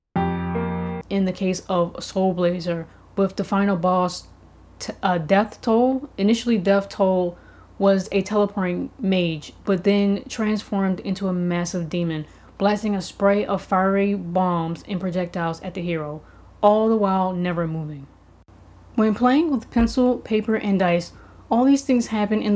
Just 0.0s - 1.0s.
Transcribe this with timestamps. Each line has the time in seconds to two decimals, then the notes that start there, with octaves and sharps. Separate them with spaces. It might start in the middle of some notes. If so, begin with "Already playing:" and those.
0.16 F2 G4
0.55 A#3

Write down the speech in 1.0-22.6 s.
in the case of Soul Blazer with the final boss, t- uh, Death Toll. Initially, Death Toll was a teleporting mage, but then transformed into a massive demon, blasting a spray of fiery bombs and projectiles at the hero, all the while never moving. When playing with pencil, paper, and dice, all these things happen in